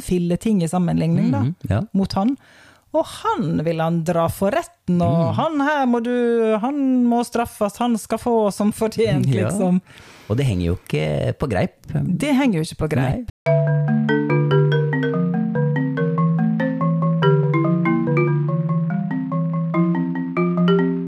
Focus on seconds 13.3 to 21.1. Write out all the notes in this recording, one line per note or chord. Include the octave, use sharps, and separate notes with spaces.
D3 E5
D3
A3
D4 A4
D3 F4
D3 G4
D3 A#4
C4
A#4
F3
A3
D3
C4
E3 A#4
E3
A3
C4 C5
E3
E3
D3 G4
D3
E4
F3
A#3 E4
D3
F4
D3
E3
E3
G3
C4
E3
E3
F3 E4
C4
C4
F3 F4
F3
G4
C4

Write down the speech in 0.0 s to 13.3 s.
filleting i sammenligning da, Mm. ja. mot han. Og han vil han dra for retten, og han her må du Han må straffes, han skal få som fortjent, Ja. liksom. Og det henger jo ikke på greip. Det henger jo ikke på greip.